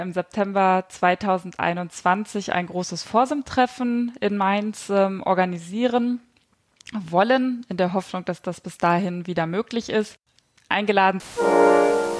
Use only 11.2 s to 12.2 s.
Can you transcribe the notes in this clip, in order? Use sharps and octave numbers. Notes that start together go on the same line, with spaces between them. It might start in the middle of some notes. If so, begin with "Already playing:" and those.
F#3 G#3 D4 F4 A#4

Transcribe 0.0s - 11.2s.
im September 2021 ein großes Vorsim-Treffen in Mainz ähm, organisieren wollen, in der Hoffnung, dass das bis dahin wieder möglich ist. Eingeladen